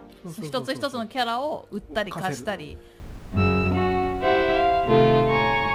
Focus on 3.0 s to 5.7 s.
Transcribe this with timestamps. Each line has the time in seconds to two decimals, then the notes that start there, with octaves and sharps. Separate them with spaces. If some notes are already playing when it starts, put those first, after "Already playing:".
3.33 F#2 C#3 E6
3.73 C#4 F#4
4.22 E4 G4 C5 E5 F#5
4.54 F5
4.86 C3 D#3 A3 F4 A4
5.28 C#5 G#5 A#5 C#6